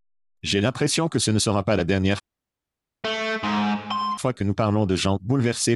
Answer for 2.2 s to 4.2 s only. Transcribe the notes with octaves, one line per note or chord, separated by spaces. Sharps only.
A3
G#2
C6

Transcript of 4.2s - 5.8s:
fois que nous parlons de gens bouleversés